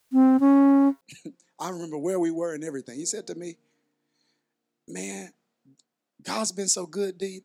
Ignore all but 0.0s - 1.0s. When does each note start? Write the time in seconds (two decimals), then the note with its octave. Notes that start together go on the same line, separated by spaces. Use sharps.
0.13 C4
0.40 C#4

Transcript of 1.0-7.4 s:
I remember where we were and everything. He said to me, Man, God's been so good, D.